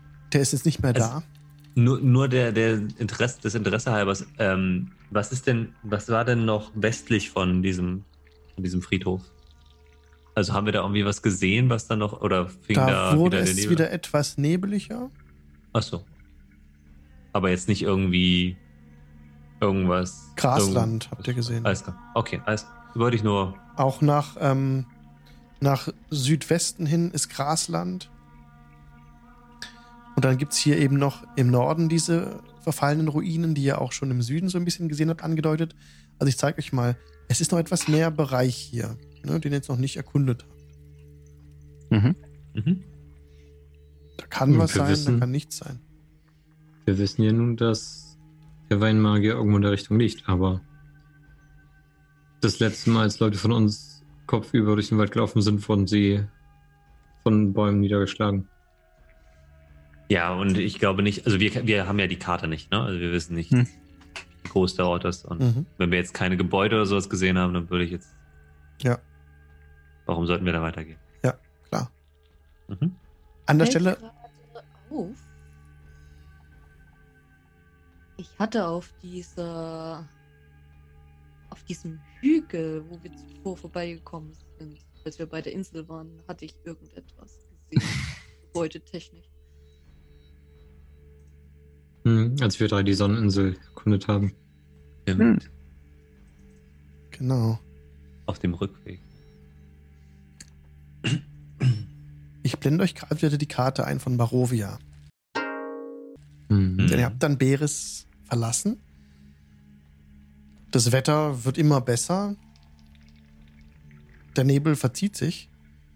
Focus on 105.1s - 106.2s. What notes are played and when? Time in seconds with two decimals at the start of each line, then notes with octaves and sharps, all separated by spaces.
105.35 C#4 D#4 G#4 A#4 C5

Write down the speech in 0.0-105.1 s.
Der ist jetzt nicht mehr da. Nur, nur der, der Interesse, des Interesse halbers, ähm, was ist denn, was war denn noch westlich von diesem, von diesem Friedhof? Also haben wir da irgendwie was gesehen, was dann noch, oder fing Da, da, wurde wieder der es wieder etwas nebeliger. Ach so. Aber jetzt nicht irgendwie irgendwas. Grasland irgend- habt ihr gesehen. Alles klar. Okay, alles. Wollte ich nur. Auch nach, ähm, nach Südwesten hin ist Grasland. Und dann gibt es hier eben noch im Norden diese verfallenen Ruinen, die ihr auch schon im Süden so ein bisschen gesehen habt, angedeutet. Also ich zeige euch mal, es ist noch etwas mehr Bereich hier, ne, den ihr jetzt noch nicht erkundet habt. Mhm. Mhm. Da kann Und was sein, wissen- da kann nichts sein. Wir wissen ja nun, dass der Weinmagier irgendwo in der Richtung liegt, aber das letzte Mal, als Leute von uns kopfüber durch den Wald gelaufen sind, wurden sie von Bäumen niedergeschlagen. Ja, und ich glaube nicht, also wir, wir haben ja die Karte nicht, ne? Also wir wissen nicht, Hm. wie groß der Ort ist. Und Mhm. wenn wir jetzt keine Gebäude oder sowas gesehen haben, dann würde ich jetzt. Ja. Warum sollten wir da weitergehen? Ja, klar. Mhm. An der Stelle, Auf. Ich hatte auf dieser auf diesem Hügel, wo wir zuvor vorbeigekommen sind, als wir bei der Insel waren, hatte ich irgendetwas gesehen. Gebäudetechnisch. Hm, als wir drei die Sonneninsel erkundet haben. Hm. genau. Auf dem Rückweg. Ich blende euch gerade wieder die Karte ein von Barovia.